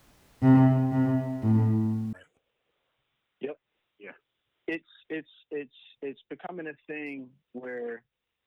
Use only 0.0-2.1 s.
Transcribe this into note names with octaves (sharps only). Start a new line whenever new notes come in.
C3
C3
A2